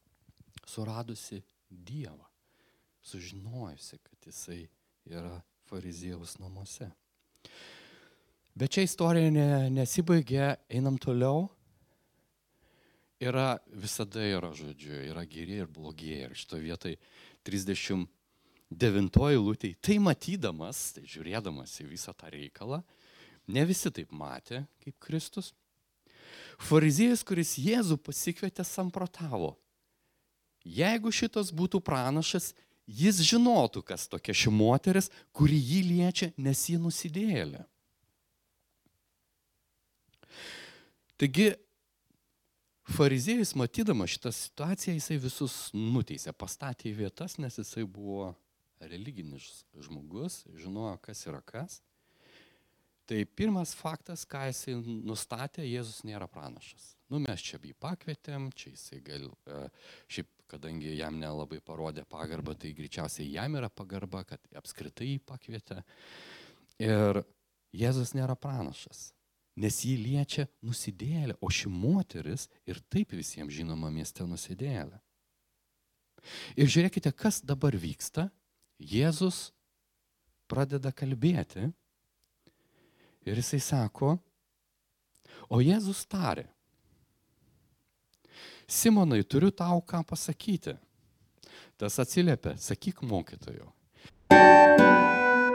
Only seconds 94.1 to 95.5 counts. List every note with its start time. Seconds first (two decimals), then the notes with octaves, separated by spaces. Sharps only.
94.31 D4 F#4 G5 A5
94.78 B3 B4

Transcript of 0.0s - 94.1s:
Suradusi Dievą, sužinojusi, kad jisai yra fariziejaus namuose. Bet čia istorija ne, nesibaigė, einam toliau. Yra, visada yra, žodžiu, yra geri ir blogieji. Ir šito vietai 30 devintoji lūtė, tai matydamas, tai žiūrėdamas į visą tą reikalą, ne visi taip matė kaip Kristus. Fariziejus, kuris Jėzų pasikvietė, samprotavo. Jeigu šitas būtų pranašas, jis žinotų, kas tokia ši moteris, kuri jį liečia, nes jį nusidėlė. Taigi, fariziejus, matydamas šitą situaciją, jisai visus nuteisė, pastatė į vietas, nes jisai buvo religinis žmogus, žinojo, kas yra kas. Tai pirmas faktas, ką jisai nustatė, Jėzus nėra pranašas. Nu, mes čia jį pakvietėm, čia jisai gal, e, šiaip, kadangi jam nelabai parodė pagarbą, tai greičiausiai jam yra pagarba, kad apskritai jį pakvietė. Ir Jėzus nėra pranašas. nes jį liečia nusidėlė, o ši moteris ir taip visiems žinoma mieste nusidėlė. Ir žiūrėkite, kas dabar vyksta. Jėzus pradeda kalbėti ir jisai sako, o Jėzus tarė, Simonai, turiu tau ką pasakyti. Tas atsiliepia, sakyk mokytoju.